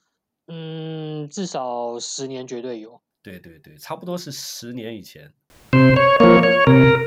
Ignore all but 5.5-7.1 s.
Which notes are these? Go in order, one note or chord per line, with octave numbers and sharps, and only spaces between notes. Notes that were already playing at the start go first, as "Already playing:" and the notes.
C3 C5
C#5
F3 A#3 C#5
C#5
C3 A#4